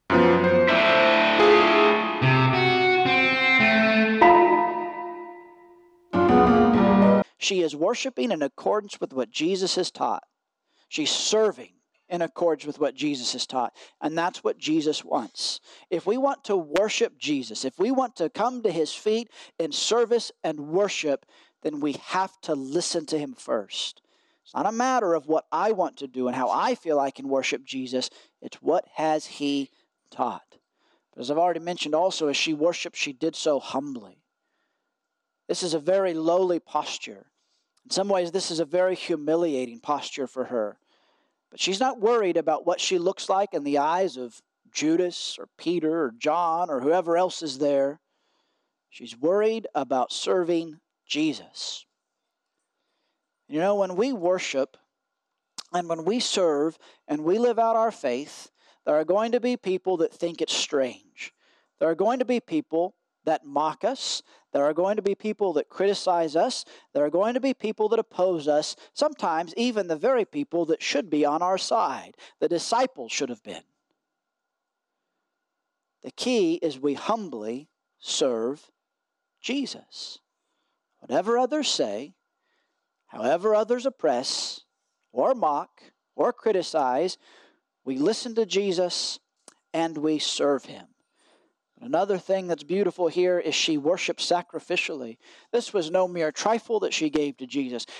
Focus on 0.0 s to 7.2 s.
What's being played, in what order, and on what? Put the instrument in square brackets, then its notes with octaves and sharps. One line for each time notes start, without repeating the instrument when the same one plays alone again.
[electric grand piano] F#2 F3 B3
C5
[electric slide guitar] A3 D4 E4
[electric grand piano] F4 G#4
[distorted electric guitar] C3
F#4
C4
A3
[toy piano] F4 F5 A#5 B5
[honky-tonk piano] F#2 D4 [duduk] F4
[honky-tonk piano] C#2 [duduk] B3
[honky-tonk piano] C#2 F5 [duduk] A#3
[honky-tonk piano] A#1 A#2 A#5 [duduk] G3
[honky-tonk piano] B4 D#5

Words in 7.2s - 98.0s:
She is worshiping in accordance with what Jesus has taught. She's serving in accordance with what Jesus has taught. And that's what Jesus wants. If we want to worship Jesus, if we want to come to his feet in service and worship, then we have to listen to him first. It's not a matter of what I want to do and how I feel I can worship Jesus. It's what has he taught. As I've already mentioned also, as she worshiped, she did so humbly. This is a very lowly posture. In some ways, this is a very humiliating posture for her. But she's not worried about what she looks like in the eyes of Judas or Peter or John or whoever else is there. She's worried about serving Jesus. You know, when we worship and when we serve and we live out our faith, there are going to be people that think it's strange. There are going to be people that mock us. There are going to be people that criticize us. There are going to be people that oppose us. Sometimes even the very people that should be on our side. The disciples should have been. The key is we humbly serve Jesus. Whatever others say, however others oppress, or mock, or criticize, we listen to Jesus and we serve him. Another thing that's beautiful here is she worshiped sacrificially. This was no mere trifle that she gave to Jesus.